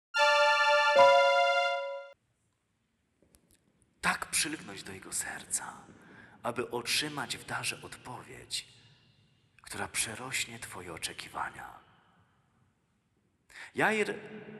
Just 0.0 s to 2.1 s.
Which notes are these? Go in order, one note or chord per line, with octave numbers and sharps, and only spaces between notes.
D5 A5 F6
C#5 F5 B5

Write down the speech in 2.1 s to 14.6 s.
Tak przylgnąć do Jego serca, aby otrzymać w darze odpowiedź, która przerośnie Twoje oczekiwania. Jair